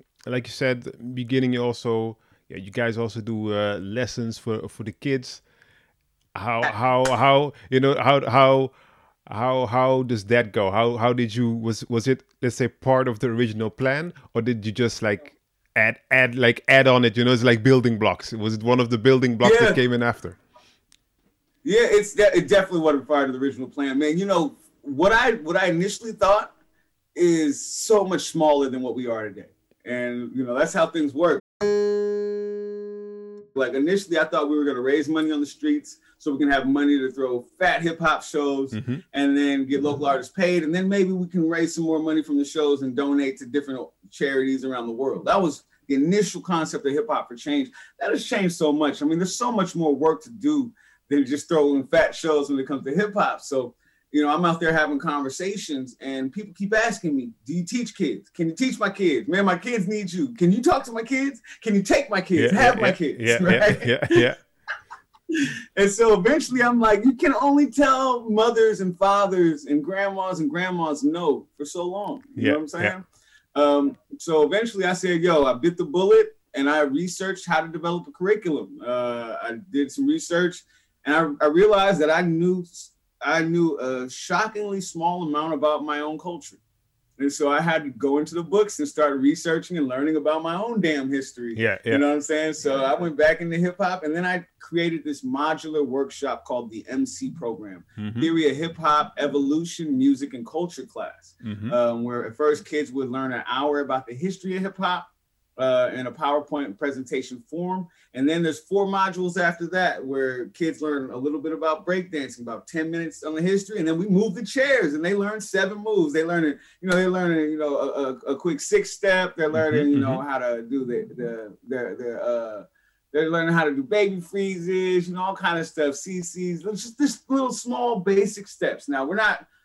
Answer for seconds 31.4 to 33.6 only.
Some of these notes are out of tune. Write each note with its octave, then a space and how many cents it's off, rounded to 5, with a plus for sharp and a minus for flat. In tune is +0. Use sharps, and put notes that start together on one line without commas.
G#3 -15